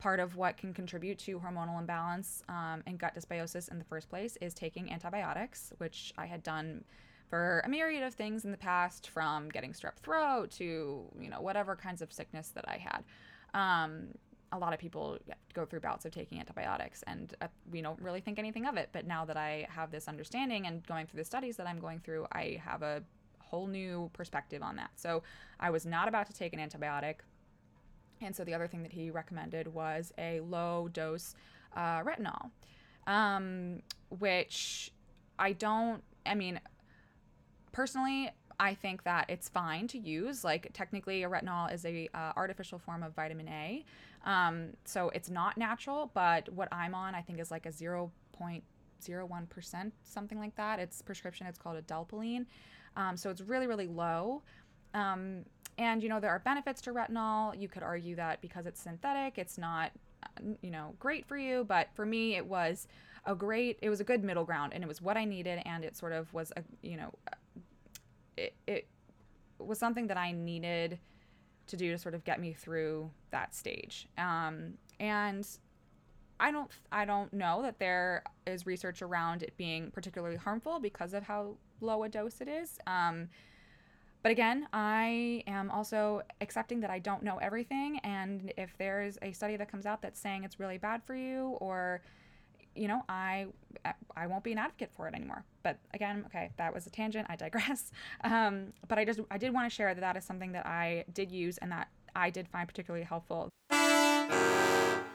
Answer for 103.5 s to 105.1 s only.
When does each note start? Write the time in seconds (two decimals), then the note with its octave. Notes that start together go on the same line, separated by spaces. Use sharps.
103.72 D4 E4
104.30 F#2 A2 D#3 E4 G4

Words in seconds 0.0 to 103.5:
part of what can contribute to hormonal imbalance um, and gut dysbiosis in the first place is taking antibiotics, which I had done for a myriad of things in the past, from getting strep throat to you know whatever kinds of sickness that I had. Um, a lot of people go through bouts of taking antibiotics and uh, we don't really think anything of it. But now that i have this understanding and going through the studies that i'm going through i have a whole new perspective on that. So i was not about to take an antibiotic. And so the other thing that he recommended was a low dose uh, retinol um, which i don't i mean personally I think that it's fine to use. Like technically, a retinol is a uh, artificial form of vitamin A, um, so it's not natural. But what I'm on, I think, is like a zero point zero one percent, something like that. It's prescription. It's called adapalene, um, so it's really really low. Um, and you know there are benefits to retinol. You could argue that because it's synthetic, it's not you know great for you but for me it was a great it was a good middle ground and it was what i needed and it sort of was a you know it, it was something that I needed to do to sort of get me through that stage. Um, and I don't I don't know that there is research around it being particularly harmful because of how low a dose it is. Um, but again, I am also accepting that I don't know everything, and if there is a study that comes out that's saying it's really bad for you or you know, I I won't be an advocate for it anymore. But again, okay, that was a tangent. I digress. Um, but I just I did want to share that that is something that I did use and that I did find particularly helpful.